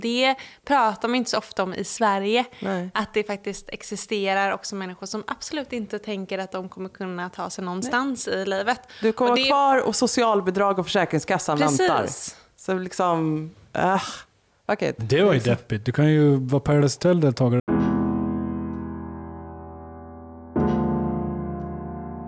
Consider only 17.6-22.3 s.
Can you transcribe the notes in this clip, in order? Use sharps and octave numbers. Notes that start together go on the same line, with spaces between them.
E2 C3 E3 G#3
D#2 D3 F3 G#3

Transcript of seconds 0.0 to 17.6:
det pratar man inte så ofta om i Sverige. Nej. Att det faktiskt existerar också människor som absolut inte tänker att de kommer kunna ta sig någonstans i livet. Du kommer Och det- kvar och socialbidrag och Försäkringskassan Precis. väntar. Så liksom, äh, it. Det var ju deppigt. Du kan ju vara Paradise Hotel-deltagare